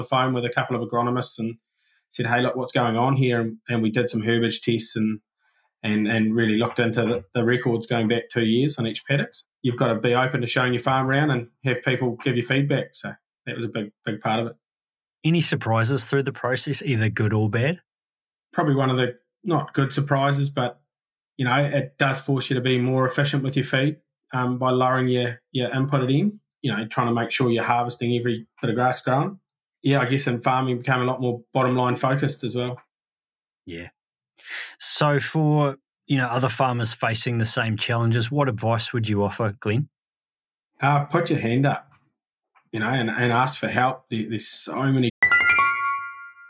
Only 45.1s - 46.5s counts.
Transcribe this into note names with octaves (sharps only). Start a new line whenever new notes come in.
B6
F6
C7
D7
C#6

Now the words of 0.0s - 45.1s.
phone with a couple of agronomists and said, "Hey, look, what's going on here?" And, and we did some herbage tests and and, and really looked into the, the records going back two years on each paddocks. You've got to be open to showing your farm around and have people give you feedback. So that was a big, big part of it. Any surprises through the process, either good or bad? Probably one of the not good surprises, but you know, it does force you to be more efficient with your feed um, by lowering your, your input in, you know, trying to make sure you're harvesting every bit of grass grown. Yeah, I guess in farming became a lot more bottom line focused as well. Yeah. So for, you know, other farmers facing the same challenges, what advice would you offer, Glenn? Uh, put your hand up, you know, and, and ask for help. There's so many